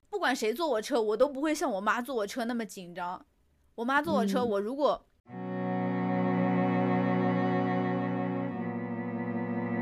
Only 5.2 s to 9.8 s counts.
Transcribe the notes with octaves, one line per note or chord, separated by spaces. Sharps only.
B2 F#3 C#4 F#4
A#2 F#3 B3